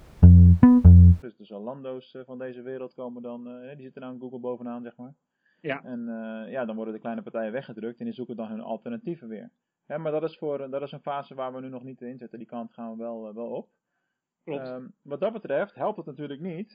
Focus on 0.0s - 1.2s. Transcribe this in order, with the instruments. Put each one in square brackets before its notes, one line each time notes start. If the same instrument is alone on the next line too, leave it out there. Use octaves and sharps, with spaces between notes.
[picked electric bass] F2
B3
F2